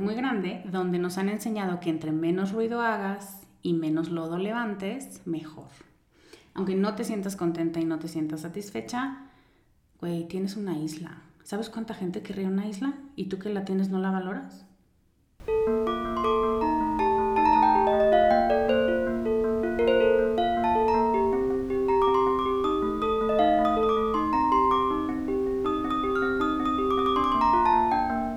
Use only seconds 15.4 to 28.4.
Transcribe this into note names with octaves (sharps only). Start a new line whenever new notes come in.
A4
A#3
F4 D6
A#3
C6
A4 D6
A#3
D#4 A#5
A3
G4 A5
A3
D#4 A5
A#5
A3 A5
G5
G4
D#5
A3
D#5
F4 F5
A#3 G5
A4 D5
A#3 C5
F4
A#3
A4
A#3
F4
A#3 A#4
C5
A4
A#3
F4 F5
A#3
A5
A4
A#5
A#3
G4
C4
C4
G4
G4 A#5
D6
C4
C6
C4
D6
G4
D#4 D#6
A3
A4 D#6
A3
D#5
D#4 F5
A3
D#6
A4
D#6
D6
A3
D#4 C6
C4 A#5
G4 C6
C4 D6
D#4
C4
G4
C4
D#4 D#6
C4
D#6
G4
F6
C4
D#4 D#6
C4
D#6
G4
D6
C4 D#6
D6
D4 C6
D6
A#3 C6
A#5
F4
A5
A#3
D4 G5
A#3